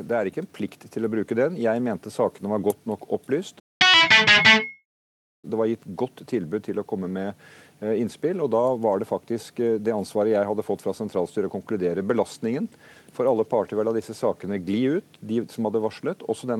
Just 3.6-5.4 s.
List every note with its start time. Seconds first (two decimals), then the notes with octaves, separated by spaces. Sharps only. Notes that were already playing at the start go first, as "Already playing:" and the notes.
3.82 F#4
3.94 E4
4.11 A3
4.28 G#3
4.45 A3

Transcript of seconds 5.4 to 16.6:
Det var gitt godt tilbud til å komme med innspill. og Da var det faktisk eh, det ansvaret jeg hadde fått fra sentralstyret å konkludere. Belastningen for alle parter vil la disse sakene gli ut, de som hadde varslet, også den